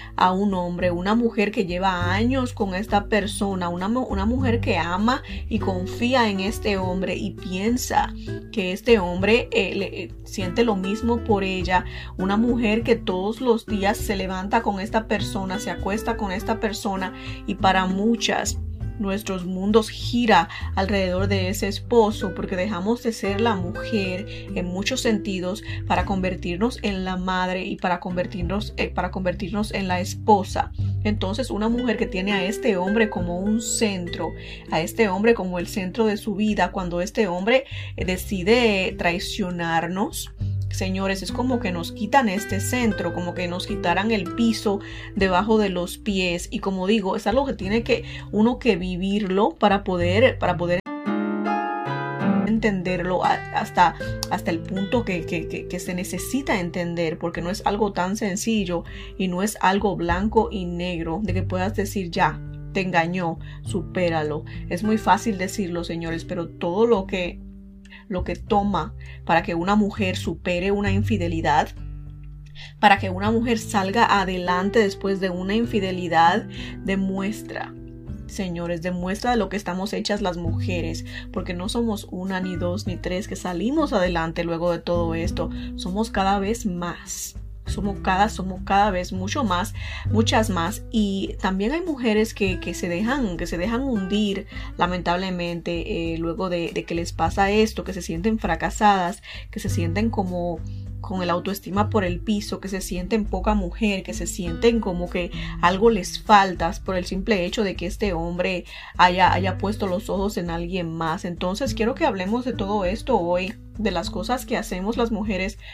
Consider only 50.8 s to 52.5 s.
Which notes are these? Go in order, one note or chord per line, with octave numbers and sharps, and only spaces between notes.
D4
G#3 D4 D#4 F4
A4 F5 G#5 D#6 F6
C#3 B4 B5 G6
F2 A#2 F3 G3 G#3 D4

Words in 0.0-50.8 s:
a un hombre, una mujer que lleva años con esta persona, una, una mujer que ama y confía en este hombre y piensa que este hombre eh, le, siente lo mismo por ella, una mujer que todos los días se levanta con esta persona, se acuesta con esta persona y para muchas nuestros mundos gira alrededor de ese esposo porque dejamos de ser la mujer en muchos sentidos para convertirnos en la madre y para convertirnos eh, para convertirnos en la esposa. Entonces una mujer que tiene a este hombre como un centro a este hombre como el centro de su vida cuando este hombre eh, decide traicionarnos señores, es como que nos quitan este centro, como que nos quitaran el piso debajo de los pies. Y como digo, es algo que tiene que uno que vivirlo para poder, para poder